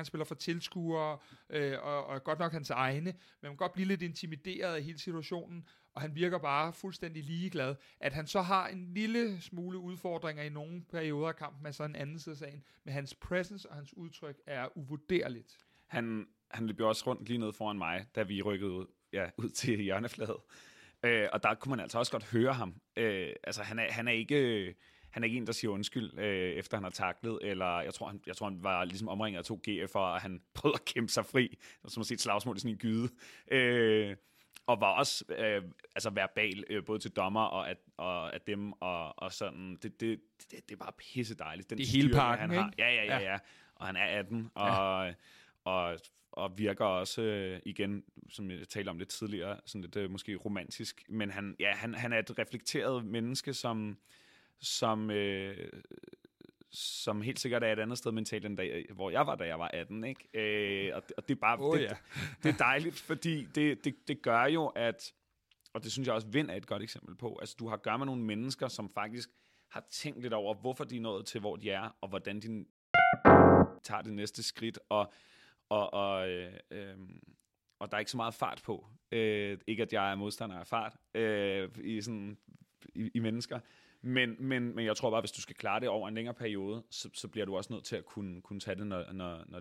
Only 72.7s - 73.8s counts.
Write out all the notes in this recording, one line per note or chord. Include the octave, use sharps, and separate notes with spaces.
F5 F#5
F#2 C#3 E3 A3 C4 D4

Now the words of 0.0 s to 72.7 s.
han spiller for tilskuere, øh, og, og godt nok hans egne, men man kan godt blive lidt intimideret af hele situationen, og han virker bare fuldstændig ligeglad. At han så har en lille smule udfordringer i nogle perioder af kampen, med sådan en anden side af sagen, men hans presence og hans udtryk er uvurderligt. Han, han løb jo også rundt lige ned foran mig, da vi rykkede ud, ja, ud til hjørnefladet. Øh, og der kunne man altså også godt høre ham. Øh, altså, han er, han er ikke... han er ikke en, der siger undskyld, øh, efter han har taklet, eller jeg tror, han, jeg tror, han var ligesom omringet af to GF'er, og han prøvede at kæmpe sig fri, som at se et slagsmål i sådan en gyde. Øh, og var også øh, altså verbal, øh, både til dommer og at, og at dem, og, og sådan, det, det, det, det var pisse dejligt. Den det er hele pakken, han ikke? har. Ja, ja, ja, ja. Og han er 18, og, ja. og, og virker også, øh, igen, som jeg talte om lidt tidligere, sådan lidt øh, måske romantisk, men han, ja, han, han er et reflekteret menneske, som, som, øh, som helt sikkert er et andet sted mentalt, end da, hvor jeg var, da jeg var 18. Ikke? Øh, og, det, og det er bare Åh, det, ja. det er dejligt, fordi det, det, det gør jo, at, og det synes jeg også, Vind er et godt eksempel på, altså du har at gøre med nogle mennesker, som faktisk har tænkt lidt over, hvorfor de er nået til, hvor de er, og hvordan de